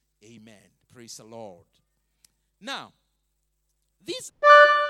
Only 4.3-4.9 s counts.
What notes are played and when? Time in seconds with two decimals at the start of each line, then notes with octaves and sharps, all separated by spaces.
4.43 D5
4.46 D6
4.49 F#6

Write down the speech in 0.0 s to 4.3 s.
Amen. Praise the Lord. Now, these